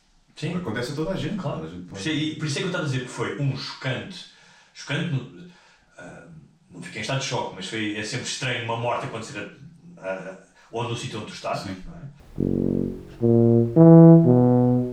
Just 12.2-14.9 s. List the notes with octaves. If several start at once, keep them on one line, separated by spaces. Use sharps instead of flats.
F#1
A#2
E3
B2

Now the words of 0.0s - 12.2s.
Sim, acontece a toda a gente. claro. Toda a gente Por pode- isso, por isso é que eu estava a dizer que foi um chocante. Chocante, não, ah, não fiquei em estado de choque, mas foi, é sempre estranho uma morte acontecer ah, onde no sítio onde tu estás. Sim.